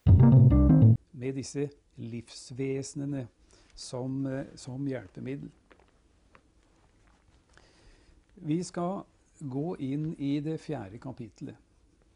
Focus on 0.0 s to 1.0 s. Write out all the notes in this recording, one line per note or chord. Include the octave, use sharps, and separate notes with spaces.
E1 F#2
C3 A#3
A2 C3
C2 D4
D#3 C4
A2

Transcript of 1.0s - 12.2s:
med disse livsvesenene som, eh, som hjelpemiddel. Vi skal gå inn i det fjerde kapittelet.